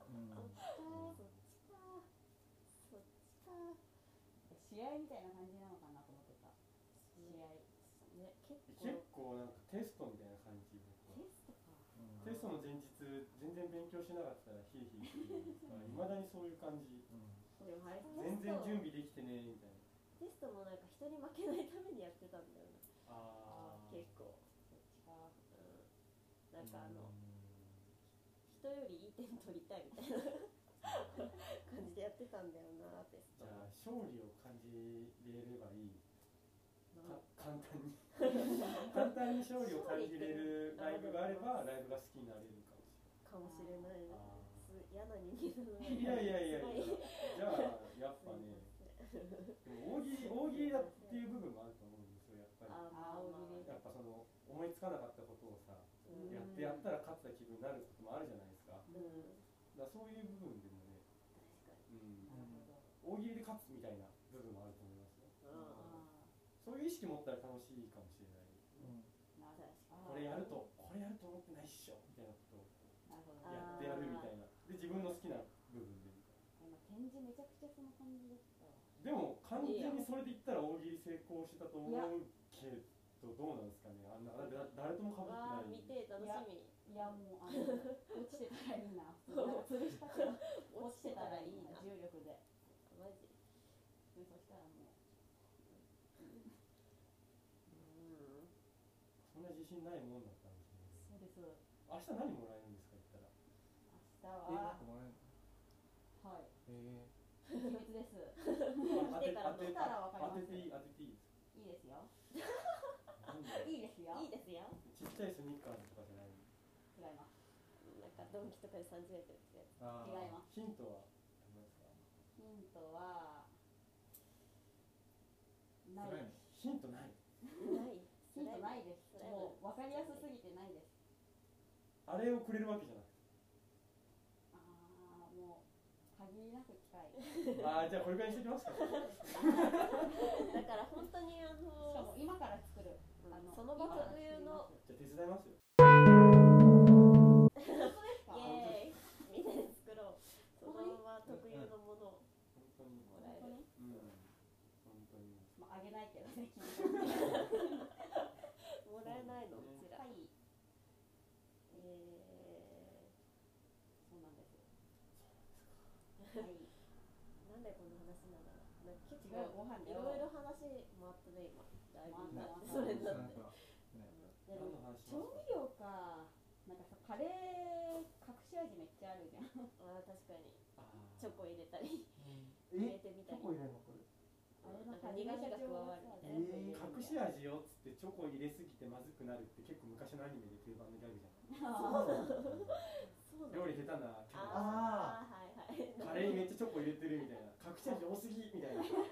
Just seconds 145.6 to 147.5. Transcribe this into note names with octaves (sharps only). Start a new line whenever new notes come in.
D3 B4
G#3
D3
A3
A3
D3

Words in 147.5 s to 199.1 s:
本当ですか？イエーイみんなで作ろう。その場特有のものを。本当に。もらえるうん。本当に。まああげないけどね君はもらえないの？うちらはい。えそうなんです。はい。ーなんでこんな話なんだろう。なんか結構いろいろ話回ったね今。だいぶ回ったそれになってでも調味料かなんかさカレー隠し味めっちゃあるじゃん。あー確かに。あーチョコ入れたりえ入れてみたり。入れるのこ苦味が加わる隠し味よっつってチョコ入れすぎてまずくなるって結構昔のアニメで定番のギャグじゃん料理下手なキャラああはいはい。カレーにめっちゃチョコ入れてるみたいな隠し味多すぎみたいな